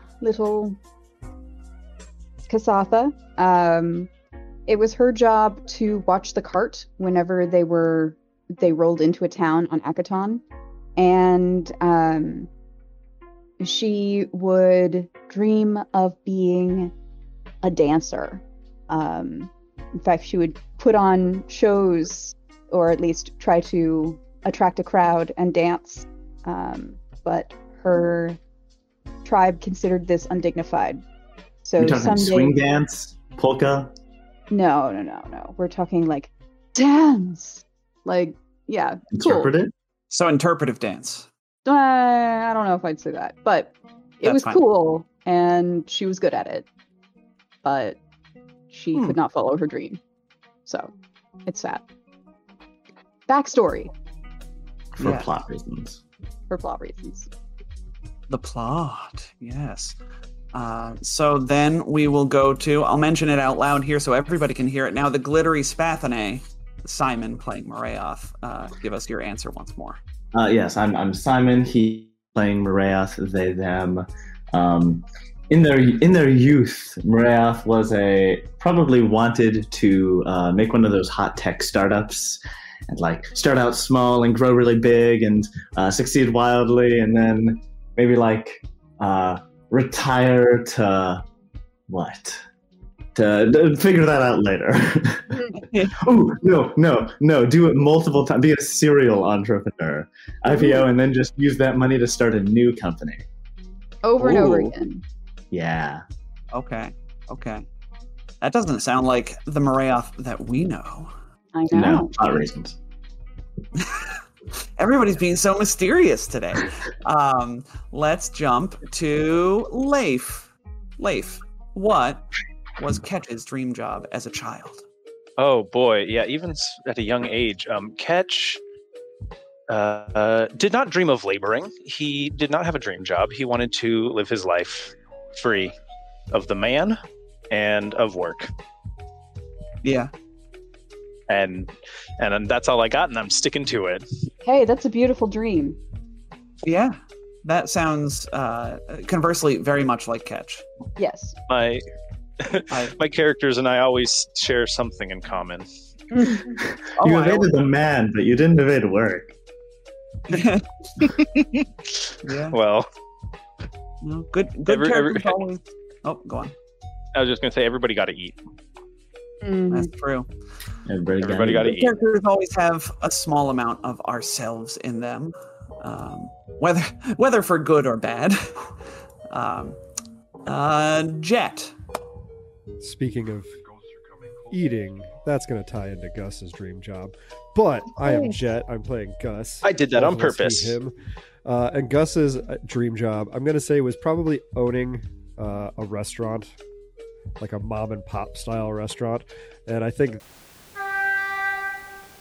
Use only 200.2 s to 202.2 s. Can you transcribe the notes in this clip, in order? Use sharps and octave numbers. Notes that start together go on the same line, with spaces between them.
G4 G5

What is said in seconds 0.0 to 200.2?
little Kasatha, um, it was her job to watch the cart whenever they were they rolled into a town on Akiton, and um, she would dream of being a dancer. Um, in fact, she would put on shows or at least try to attract a crowd and dance. Um, but her tribe considered this undignified. So You're talking someday, swing dance, polka. no, no, no, no. We're talking like dance, like yeah, cool. So interpretive dance. Uh, I don't know if I'd say that, but it That's was fine. cool and she was good at it. But she Hmm. could not follow her dream. So it's sad. Backstory for Yeah. plot reasons. for plot reasons. The plot, yes. Uh, so then we will go to, I'll mention it out loud here so everybody can hear it now. The glittery Spathane, Simon playing Morayoth. Uh, give us your answer once more. Uh, yes, I'm, I'm Simon. He playing Morath. They them. Um, in their in their youth, Morath was a probably wanted to uh, make one of those hot tech startups and like start out small and grow really big and uh, succeed wildly, and then maybe like uh, retire to what? To, to figure that out later. oh no, no, no! Do it multiple times. Be a serial entrepreneur, IPO, and then just use that money to start a new company. Over and over again. Yeah, Okay, okay. That doesn't sound like the Morayoth that we know. I know. no, plot reasons. Everybody's being so mysterious today. Um, let's jump to Leif. Leif, what was Ketch's dream job as a child? Oh boy, yeah. Even at a young age, um, Ketch uh, uh, did not dream of laboring. He did not have a dream job. He wanted to live his life free of the man and of work, Yeah. and and that's all I got, and I'm sticking to it. Hey, that's a beautiful dream. Yeah. That sounds uh, conversely very much like Ketch. Yes. My I- my characters and I always share something in common. Oh, you I evaded the man, but you didn't evade work. yeah. Well, No, good. Good Every- every- always. Oh, go on. I was just gonna say everybody got to eat. Mhm. That's true. Everybody, Everybody got gotta eat. Characters always have a small amount of ourselves in them, um, whether whether for good or bad. Um, uh, Jet. Speaking of eating, that's going to tie into Gus's dream job. But I am. Jet. I'm playing Gus. I did that on Both of purpose. Him. Uh, and Gus's uh, dream job, I'm going to say, was probably owning uh, a restaurant, like a mom and pop style restaurant. And I think